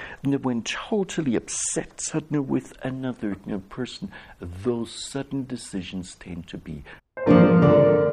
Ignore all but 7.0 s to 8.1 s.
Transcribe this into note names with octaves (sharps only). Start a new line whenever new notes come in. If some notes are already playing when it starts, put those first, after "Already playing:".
C5
F3 A#3 D4 F4 A#4
D3 A#4 D5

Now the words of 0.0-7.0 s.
when totally upset suddenly with another you know, person, those sudden decisions tend to be